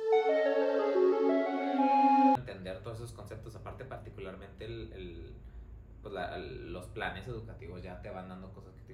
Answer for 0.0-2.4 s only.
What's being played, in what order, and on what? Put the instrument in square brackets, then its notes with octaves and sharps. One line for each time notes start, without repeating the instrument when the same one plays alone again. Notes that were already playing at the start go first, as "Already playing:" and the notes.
Already playing: [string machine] A4
[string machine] C#4 [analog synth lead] F#5
[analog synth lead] D#5
C#5
C5
G#4
F#4
A4
E5
[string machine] C4 [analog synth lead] F#5
[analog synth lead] G#5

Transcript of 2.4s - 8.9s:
entender todos esos conceptos, aparte particularmente el, el pues los planes educativos ya te van dando cosas que te